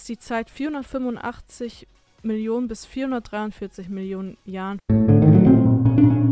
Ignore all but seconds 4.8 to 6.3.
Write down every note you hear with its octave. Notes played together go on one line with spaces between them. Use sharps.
A2
A2 D3
D#3
A2
F#3
A#2 C4
A#2
A#2 C#4
D4
A#2
C#4